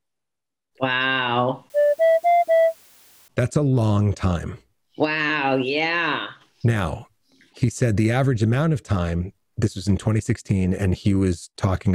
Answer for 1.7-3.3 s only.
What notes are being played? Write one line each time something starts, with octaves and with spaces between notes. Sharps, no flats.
D5
E5
F5
E5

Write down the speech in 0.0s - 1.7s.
Wow.